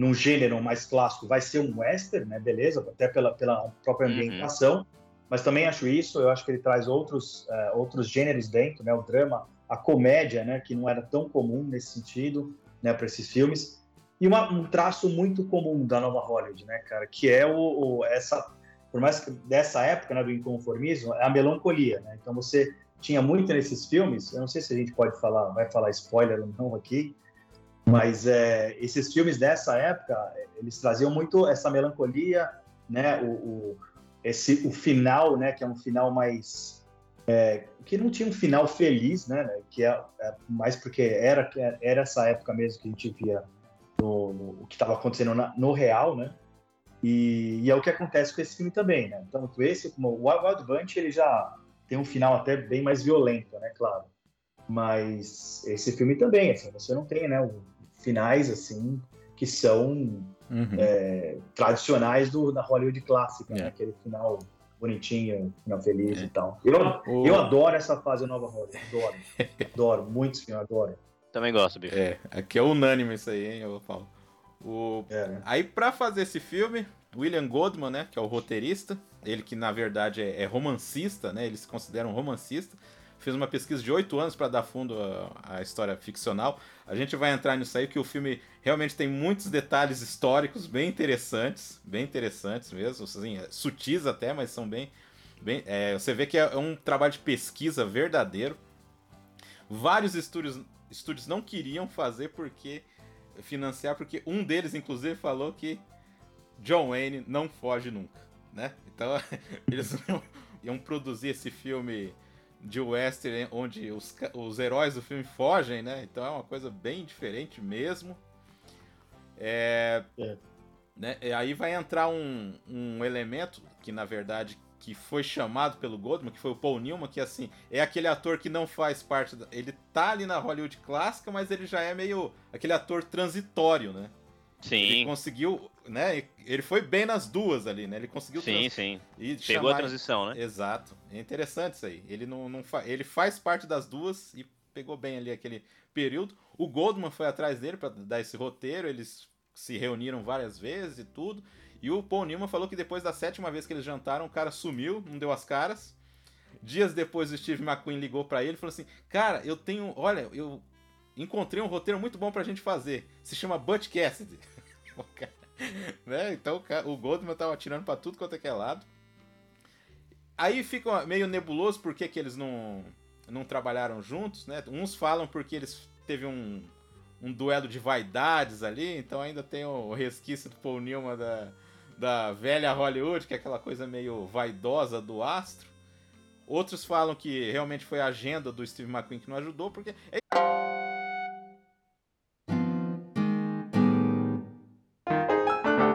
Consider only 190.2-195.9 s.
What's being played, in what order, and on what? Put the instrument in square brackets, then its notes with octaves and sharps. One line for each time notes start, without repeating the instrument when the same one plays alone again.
[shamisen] F3 G3 [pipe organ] F#5
[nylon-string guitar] D#3 F3 B3 C4 F4
D#3 G#3 A#3
A2 D#3 G3 A#3 B3 G#4
[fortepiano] D#3 F4
D#4 G#4 C5
G#5 E6
A3 D4 F#6
D2 A3 D4 G4 A4 F#5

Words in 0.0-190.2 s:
num gênero mais clássico, vai ser um western, né, beleza, até pela, pela própria uhum. ambientação, uhum. Mas também acho isso, eu acho que ele traz outros, uh, outros gêneros dentro, né, o drama, a comédia, né, que não era tão comum nesse sentido, né, para esses filmes. E uma, um traço muito comum da nova Hollywood, né, cara, que é o, o, essa, por mais que dessa época, né, do inconformismo, é a melancolia, né? Então você tinha muito nesses filmes, eu não sei se a gente pode falar, vai falar spoiler ou não aqui, mas é, esses filmes dessa época, eles traziam muito essa melancolia, né, o, o esse, o final, né, que é um final mais é, que não tinha um final feliz, né? Que é, é, mais porque era era essa época mesmo que a gente via no, no o que estava acontecendo na, no real, né? E, e, é o que acontece com esse filme também, né? Tanto esse como o Wild Bunch, ele já tem um final até bem mais violento, né? Claro. Mas esse filme também, assim, você não tem, né? Finais, assim, que são uhum. é, tradicionais do, da Hollywood clássica, né? Aquele final bonitinho, final feliz e tal. Eu, O- eu adoro essa fase Nova Hollywood, adoro. adoro, muito sim, eu adoro. Também gosto, bicho. É, aqui é unânime isso aí, hein, eu falo. O... É, né? Aí, pra fazer esse filme, William Goldman, né, que é o roteirista, ele que na verdade é, é romancista, né, ele se considera um romancista, fez uma pesquisa de oito anos para dar fundo à, história ficcional. A gente vai entrar nisso aí, que o filme realmente tem muitos detalhes históricos bem interessantes, bem interessantes mesmo, assim, é, sutis até, mas são bem... bem é, você vê que é um trabalho de pesquisa verdadeiro. Vários estúdios, estúdios não queriam fazer porque financiar, porque um deles, inclusive, falou que John Wayne não foge nunca, né? Então, eles iam, iam produzir esse filme de western onde os, os heróis do filme fogem, né? Então é uma coisa bem diferente mesmo. É, É. né? E aí vai entrar um, um elemento que, na verdade, que foi chamado pelo Goldman, que foi o Paul Newman, que assim, é aquele ator que não faz parte. Da, ele tá ali na Hollywood clássica, mas ele já é meio aquele ator transitório, né? Ele Sim, conseguiu, né? Ele foi bem nas duas ali, né? Ele conseguiu sim, trans- sim. e Pegou a chamar- transição, né? Exato. É interessante isso aí. Ele não, não fa... ele faz parte das duas e pegou bem ali aquele período. O Goldman foi atrás dele para dar esse roteiro, eles se reuniram várias vezes e tudo. E o Paul Newman falou que depois da sétima vez que eles jantaram, o cara sumiu, não deu as caras. Dias depois o Steve McQueen ligou para ele e falou assim: "Cara, eu tenho, olha, eu encontrei um roteiro muito bom pra gente fazer. Se chama Butch Cassidy." Né? Então o Goldman tava atirando pra tudo quanto é que é lado. Aí fica meio nebuloso por que, que eles não, não trabalharam juntos, né? Uns falam porque eles teve um, um duelo de vaidades ali, então ainda tem o resquício do Paul Newman da, da velha Hollywood, que é aquela coisa meio vaidosa do astro. Outros falam que realmente foi a agenda do Steve McQueen que não ajudou, porque é